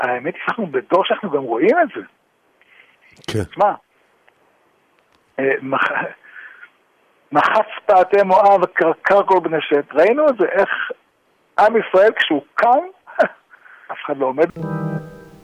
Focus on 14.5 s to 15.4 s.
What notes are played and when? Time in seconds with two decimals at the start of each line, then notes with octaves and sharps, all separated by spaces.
14.56 E3
14.59 D#3
14.63 G3